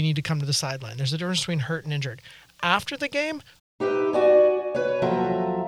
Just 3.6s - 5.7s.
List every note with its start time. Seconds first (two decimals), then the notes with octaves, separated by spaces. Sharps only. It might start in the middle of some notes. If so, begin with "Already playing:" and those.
3.80 D#4 G4 B4 E5
4.13 F#4 D5 G#5
4.75 B4 C#5
5.02 D#2 F3 F#3 A4 E5 A#5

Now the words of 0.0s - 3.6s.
need to come to the sideline? There's a difference between hurt and injured. After the game